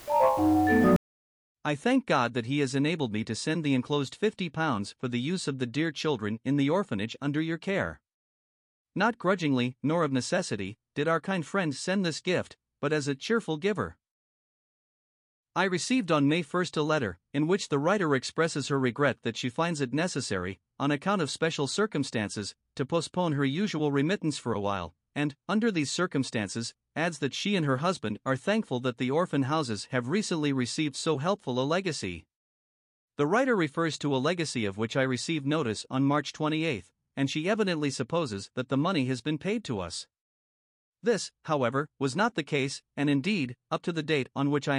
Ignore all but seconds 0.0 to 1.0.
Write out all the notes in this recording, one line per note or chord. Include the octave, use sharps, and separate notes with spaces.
D5 A5 A#5
C5 E5 G#5 C6 C#6
F#2 D#4 F#5
F#5
A3 B3 A4 A6
F3 F#3 F#4 D5 D#6